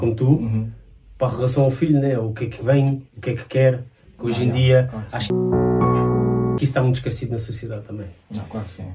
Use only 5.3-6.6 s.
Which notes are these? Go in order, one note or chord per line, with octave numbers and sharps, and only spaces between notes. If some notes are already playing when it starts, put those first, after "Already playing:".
Already playing: B2 F#3
B1
B2 C#6
G#3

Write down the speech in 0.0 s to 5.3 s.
como tu, Uhum. para a relação ao filho, né? o que é que vem, o que é que quer. Que hoje Ah, em não, dia claro que acho sim.